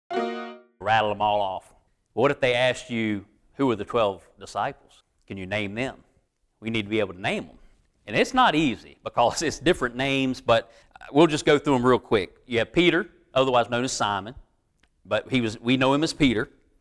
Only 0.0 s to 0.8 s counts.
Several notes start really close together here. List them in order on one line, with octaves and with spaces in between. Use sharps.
F4 F#4 A#3 D#5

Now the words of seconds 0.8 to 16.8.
rattle them all off, what if they asked you who are the 12 disciples? Can you name them? We need to be able to name them. And it's not easy because it's different names, but we'll just go through them real quick. You have Peter, otherwise known as Simon, but he was, we know him as Peter.